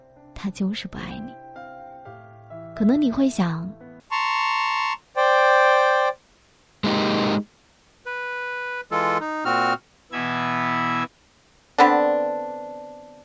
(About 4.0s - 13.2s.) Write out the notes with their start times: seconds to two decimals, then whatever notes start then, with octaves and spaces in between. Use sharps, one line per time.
4.11 A5 A#5 C6 C#6
5.16 C5 D5 G5
6.84 G#3 A#3 D#4 G4
8.06 B4
8.91 E3 G#3 F4 A4
9.20 D#4
9.45 A#2 C4 F#4 F6
10.12 B2 E3 B3 E5 G#6
11.78 D3 B3 C4 D4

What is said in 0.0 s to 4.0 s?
他就是不爱你。可能你会想，